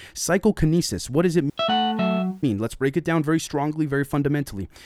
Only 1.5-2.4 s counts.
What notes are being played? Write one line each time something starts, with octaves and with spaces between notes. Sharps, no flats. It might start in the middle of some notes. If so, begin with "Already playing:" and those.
E5
A3 F#5
F#3 E5